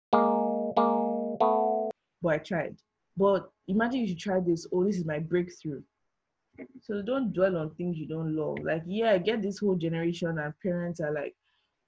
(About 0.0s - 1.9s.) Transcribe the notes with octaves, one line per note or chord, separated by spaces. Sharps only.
G#3 A#3
G#3 A#3
A3 B3